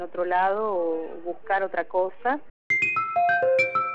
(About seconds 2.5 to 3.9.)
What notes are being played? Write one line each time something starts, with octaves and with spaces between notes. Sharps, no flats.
C7
D#7
E6
F5
G6
C5
D7
E6